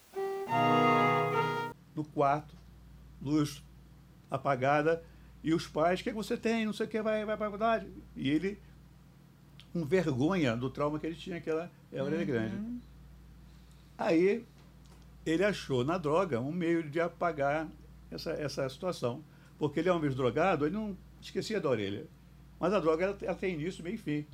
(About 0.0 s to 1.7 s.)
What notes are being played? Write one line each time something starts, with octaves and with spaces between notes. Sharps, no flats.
G4
B2 D#3 G#4 F5 A#5
A#4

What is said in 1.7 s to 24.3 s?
no quarto, luz apagada, e os pais, o que, é que você tem? Não sei o que, vai, vai para a faculdade. E ele, com vergonha do trauma que ele tinha, que era a orelha uhum. grande. Aí ele achou na droga um meio de apagar essa, essa situação. Porque ele é um vez drogado, ele não esquecia da orelha. Mas a droga ela, ela tem início, meio e fim.